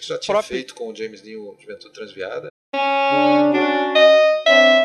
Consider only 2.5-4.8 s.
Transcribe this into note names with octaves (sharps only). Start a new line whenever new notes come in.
C#4
C#3 D4
C#4 D4 F#4
D#5
C4 D4 C#5 E5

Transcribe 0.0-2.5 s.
que já tinha próprio, feito com o James Dean o Juventude Transviada,